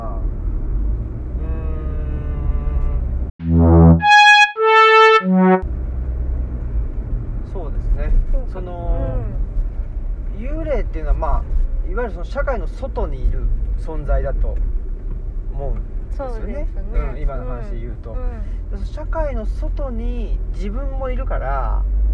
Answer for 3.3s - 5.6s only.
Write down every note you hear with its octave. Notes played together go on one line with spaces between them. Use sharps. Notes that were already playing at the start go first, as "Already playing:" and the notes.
E2
G#5
A4
F#3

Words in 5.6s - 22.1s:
ん。そうですね。んその、幽霊っていうのはまあいわゆるその社会の外にいる存在だと思うんうん、ですよね。ね、うん今の話で言うと、ん。でその社会の外に自分もいるから